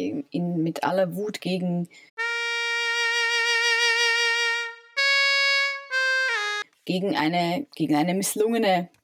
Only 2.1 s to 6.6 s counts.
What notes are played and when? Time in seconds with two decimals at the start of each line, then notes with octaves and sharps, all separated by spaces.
2.19 A#4
4.98 C#5
5.91 C5
6.28 A#4
6.37 G#4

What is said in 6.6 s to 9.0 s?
gegen, eine, gegen eine misslungene